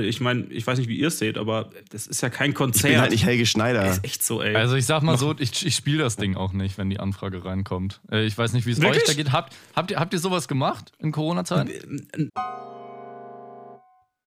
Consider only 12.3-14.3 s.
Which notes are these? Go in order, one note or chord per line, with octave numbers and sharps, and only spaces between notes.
C3 G#3 A#3 F#5 C6 D#6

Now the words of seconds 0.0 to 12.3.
Ich meine, ich weiß nicht, wie ihr es seht, aber das ist ja kein Ich Konzert. bin halt nicht Helge Schneider. Das ist echt so, ey. Also ich sag mal so, ich, ich spiele das Ding auch nicht, wenn die Anfrage reinkommt. Äh, ich weiß nicht, wie es euch da geht. Habt, habt, ihr, habt ihr sowas gemacht in Corona-Zeiten?